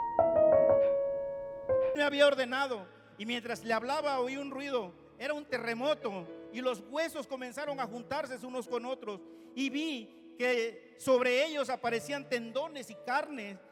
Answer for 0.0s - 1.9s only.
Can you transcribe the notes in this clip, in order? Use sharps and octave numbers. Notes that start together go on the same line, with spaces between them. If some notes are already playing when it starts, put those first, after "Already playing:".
Already playing: A#5
E5
D#5
C#5
C#5
C5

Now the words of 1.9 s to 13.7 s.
me había ordenado. Y mientras le hablaba oí un ruido, era un terremoto. Y los huesos comenzaron a juntarse unos con otros. Y vi que sobre ellos aparecían tendones y carnes